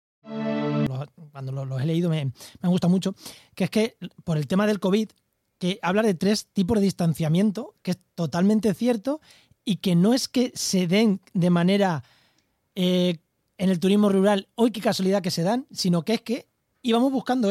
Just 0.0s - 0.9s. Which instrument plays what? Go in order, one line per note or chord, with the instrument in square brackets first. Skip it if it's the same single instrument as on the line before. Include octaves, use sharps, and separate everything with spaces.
[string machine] D3 A3 D4 E5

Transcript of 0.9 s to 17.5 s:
los, cuando los, he leído, me, me gusta mucho, que es que por el tema del COVID, que habla de tres tipos de distanciamiento, que es totalmente cierto, y que no es que se den de manera eh, en el turismo rural, hoy qué casualidad que se dan, sino que es que íbamos buscando